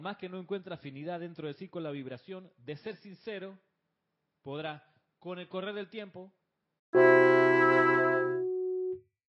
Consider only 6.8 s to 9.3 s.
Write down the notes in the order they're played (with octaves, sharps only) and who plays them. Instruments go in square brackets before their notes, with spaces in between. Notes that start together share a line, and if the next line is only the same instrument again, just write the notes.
[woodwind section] C3 E4 [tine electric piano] F#4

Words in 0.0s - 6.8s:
más que no encuentre afinidad dentro de sí con la vibración, de ser sincero, podrá, con el correr del tiempo,